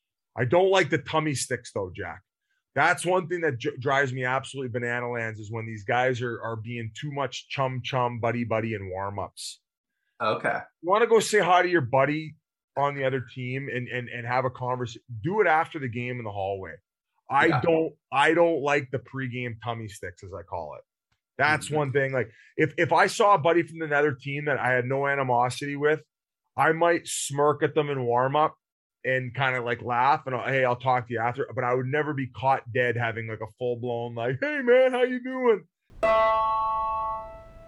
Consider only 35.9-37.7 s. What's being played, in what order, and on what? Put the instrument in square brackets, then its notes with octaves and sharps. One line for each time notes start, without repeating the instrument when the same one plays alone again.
[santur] E5 [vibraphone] A5 C#6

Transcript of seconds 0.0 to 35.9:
I don't like the tummy sticks though, Jack. That's one thing that j- drives me absolutely banana lands is when these guys are are being too much chum chum buddy buddy in warm ups. Okay, you want to go say hi to your buddy on the other team and and and have a conversation. Do it after the game in the hallway. I yeah. don't I don't like the pregame tummy sticks as I call it. That's mm-hmm. one thing. Like if if I saw a buddy from another team that I had no animosity with, I might smirk at them in warm up and kind of like laugh and I'll, hey, I'll talk to you after. But I would never be caught dead having like a full blown like, hey man, how you doing?